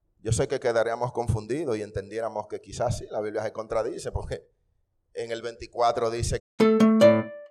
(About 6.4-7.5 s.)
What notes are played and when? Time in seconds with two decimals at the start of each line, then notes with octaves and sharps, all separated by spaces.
6.60 A3 A4
6.80 A3
7.01 A2 D5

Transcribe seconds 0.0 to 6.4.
yo sé que quedaríamos confundidos y entendiéramos que quizás sí, la Biblia se contradice, porque en el 24 dice